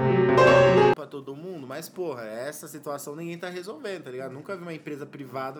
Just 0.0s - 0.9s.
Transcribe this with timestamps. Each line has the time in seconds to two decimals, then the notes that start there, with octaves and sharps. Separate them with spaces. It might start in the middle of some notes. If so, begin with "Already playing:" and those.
Already playing: C3 A3
0.10 F#3
0.29 C3
0.37 C5
0.47 C3 C#5
0.66 F#3
0.77 G#4